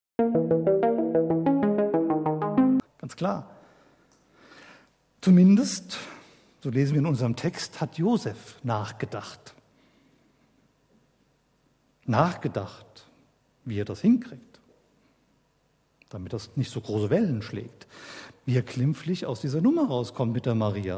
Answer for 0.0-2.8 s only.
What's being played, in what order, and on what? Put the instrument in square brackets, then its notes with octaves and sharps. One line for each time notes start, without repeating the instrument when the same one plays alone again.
[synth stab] A#3
E3
E3
G3
A#3
E3
E3
E3
C#4
G#3
G#3
E3
D#3
D#3
G#3
C4